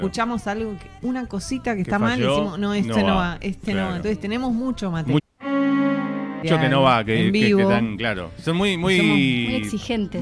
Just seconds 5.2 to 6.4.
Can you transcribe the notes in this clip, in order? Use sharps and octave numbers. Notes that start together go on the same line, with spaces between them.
D#3 G#3 C4 C#4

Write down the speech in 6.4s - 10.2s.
Mucho que no va, que, en que- que vivo. están, claro. Son muy, muy, Somos muy exigentes.